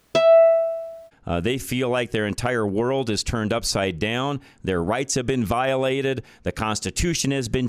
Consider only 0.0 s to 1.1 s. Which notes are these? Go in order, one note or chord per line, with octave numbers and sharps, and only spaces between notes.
E5